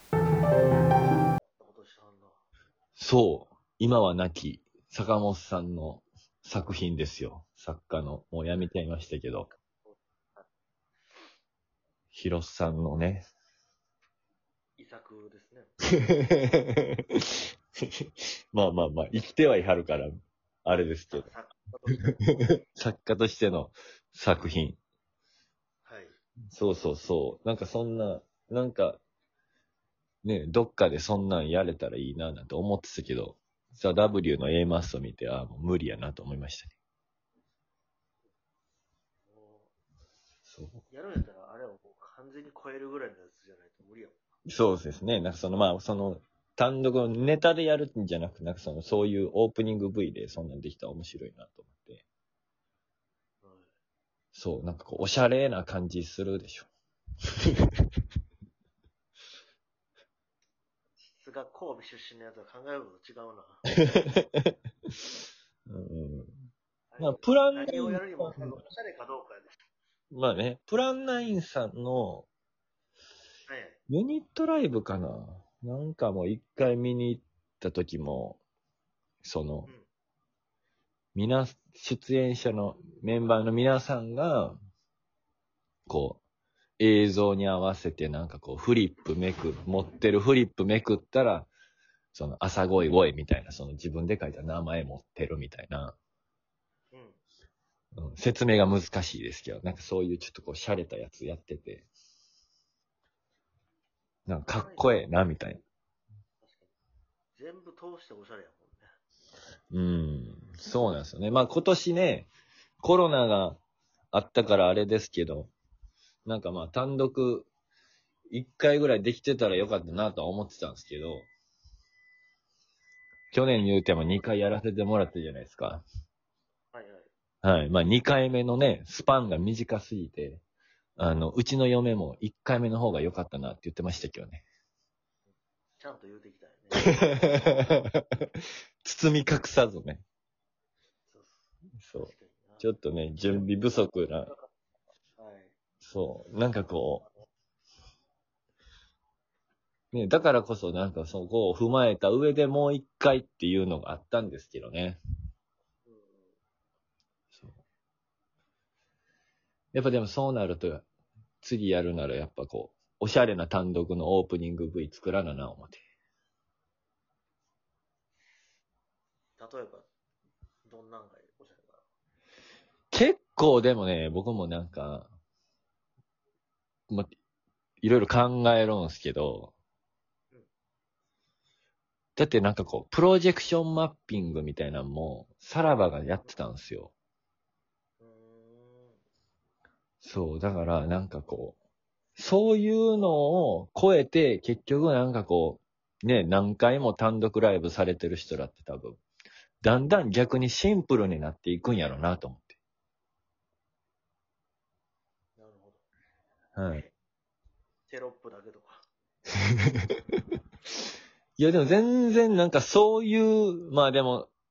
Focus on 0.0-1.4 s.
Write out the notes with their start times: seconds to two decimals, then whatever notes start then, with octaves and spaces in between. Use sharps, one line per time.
0.13 E2 A4
0.32 E2
0.43 D5
0.52 C3 C5
0.71 E2
0.91 C3 G5
1.11 E3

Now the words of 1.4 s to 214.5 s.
こんなことしたんだ。そう、今は亡き坂本さんの作品ですよ。作家の、もうやめていましたけど、広瀬さんのね、遺作ですね。まあまあまあ、生きてはいはるから、あれですけど、作家として。作家としての作品。はい。そうそうそう。なんかそんな、なんか、ね、どっかでそんなんやれたらいいななんて思ってたけど、ザ・ W の A マスを見て、ああ、もう無理やなと思いましたね。そうう、やるんやったら、あれをもう完全に超えるぐらいのやつじゃないと無理やもん。そうですね。なんかその、まあ、その、単独のネタでやるんじゃなく、なんかその、そういうオープニング V でそんなんできたら面白いなと思って。はい。そう、なんかこう、おしゃれな感じするでしょ。質が神戸出身のやつは考えること違うな。うん。まあプラン何をやるにも、おしゃれかどうかやで。まあね、プランナインさんの、ははい。ユニットライブかな？なんかもう一回見に行った時も、そのうん、みな、出演者のメンバーの皆さんが、こう、映像に合わせてなんかこう、フリップめく、持ってるフリップめくったら、その、朝声声みたいな、その自分で書いた名前持ってるみたいな、うん。うん、説明が難しいですけど、なんかそういうちょっとこう、洒落たやつやってて、なんかかっこええな、みたいな。全部通しておしゃれやもんね。うん、そうなんですよね。まあ今年ね、コロナがあったからあれですけど、なんかまあ単独一回ぐらいできてたらよかったなとは思ってたんですけど、去年言うても2回やらせてもらったじゃないですか。はい。まあ2回目のね、スパンが短すぎて、あの、うちの嫁も1回目の方が良かったなって言ってましたけどね。ちゃんと言うてきたよね。包み隠さずね。そうそう。ちょっとね、準備不足なはい。そう。なんかこう、ね、だからこそなんかそこを踏まえた上でもう一回っていうのがあったんですけどね。うんうん。そう。やっぱでもそうなると、次やるならやっぱこう、おしゃれな単独のオープニング V 作らなな思って。例えば、どんなんがおしゃれかな？結構でもね、僕もなんか、ま、いろいろ考えるんすけどうん、だってなんかこう、プロジェクションマッピングみたいなのも、さらばがやってたんですよ。うーん。そう、だからなんかこう、そういうのを超えて、結局なんかこう、ね、何回も単独ライブされてる人らって多分、だんだん逆にシンプルになっていくんやろなと思って。なるほど。はい。テロップだけとか。いやでも全然なんかそういう、まあでも、